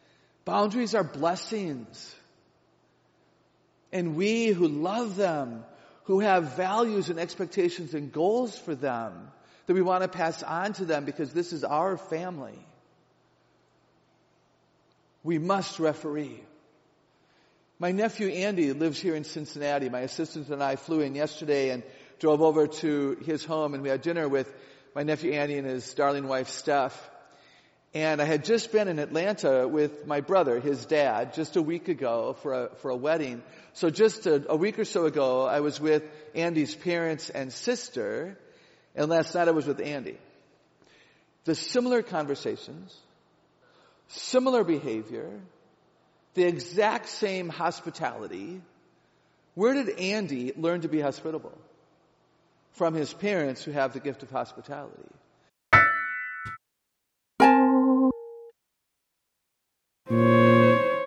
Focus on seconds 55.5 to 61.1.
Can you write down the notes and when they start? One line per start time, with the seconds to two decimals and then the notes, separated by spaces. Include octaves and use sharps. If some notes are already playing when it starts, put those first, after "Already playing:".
55.73 E6 F#6 A6 B6 C#7
57.40 C4 A#4 G#5 A5
60.11 A#2 C5 C#5